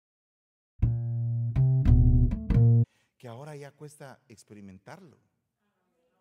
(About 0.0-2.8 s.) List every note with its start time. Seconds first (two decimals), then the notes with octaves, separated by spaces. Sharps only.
0.82 A#2
1.56 C3
1.85 D1 B2
2.31 A3
2.50 A#2 A#3